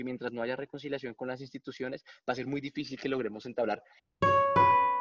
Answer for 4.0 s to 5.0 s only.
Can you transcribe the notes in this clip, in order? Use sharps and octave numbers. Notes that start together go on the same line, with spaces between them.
C#5
B4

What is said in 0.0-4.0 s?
mientras no haya reconciliación con las instituciones va a ser muy difícil que logremos entablar